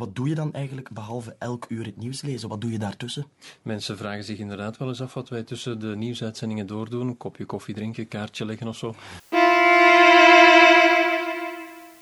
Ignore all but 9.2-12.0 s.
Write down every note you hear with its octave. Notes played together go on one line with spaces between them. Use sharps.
E4 F4